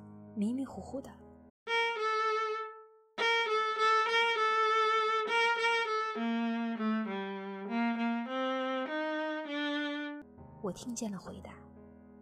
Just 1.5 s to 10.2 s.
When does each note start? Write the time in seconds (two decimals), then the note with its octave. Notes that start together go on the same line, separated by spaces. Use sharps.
1.67 A#4
1.98 A4
3.18 A#4
3.48 A4
3.78 A4
4.08 A#4
4.38 A4
5.28 A#4
5.58 A#4
5.87 A4
6.18 A#3
6.78 A3
7.07 G3
7.68 A#3
7.98 A#3
8.28 C4
8.88 D#4
9.47 D4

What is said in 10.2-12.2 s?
我听见了回答。